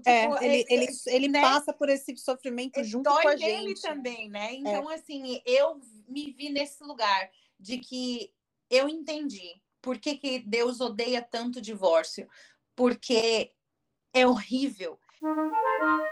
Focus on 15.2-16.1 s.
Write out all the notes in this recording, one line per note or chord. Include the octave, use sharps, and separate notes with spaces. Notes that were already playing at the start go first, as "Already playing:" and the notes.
D#4
D#4
A#4 A5
A4 C5 A#5
D#4 D#5 C6 F6
D#5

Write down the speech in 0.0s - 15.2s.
É, tipo, é, ele, ele, ele né? passa por esse sofrimento junto com a gente. Dói também, né? Então, é. assim, eu me vi nesse lugar de que eu entendi por que, que Deus odeia tanto divórcio. Porque é horrível